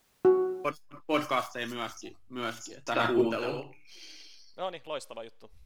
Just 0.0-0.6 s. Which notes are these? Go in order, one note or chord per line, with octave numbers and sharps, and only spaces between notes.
F#4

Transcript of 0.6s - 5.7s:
podcasteja myöskin, myöskin tähän kuunteluun. No niin, loistava juttu.